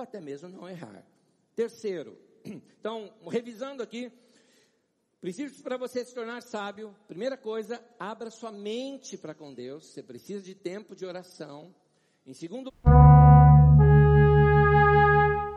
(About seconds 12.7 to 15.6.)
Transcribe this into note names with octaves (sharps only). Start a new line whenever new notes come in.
D2 B3
G#4